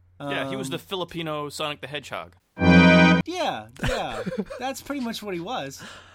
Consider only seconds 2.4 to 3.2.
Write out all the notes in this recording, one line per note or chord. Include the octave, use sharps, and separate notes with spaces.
F2 F#3 D#4 B4 G5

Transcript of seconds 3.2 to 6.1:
Yeah, yeah. That's pretty much what he was.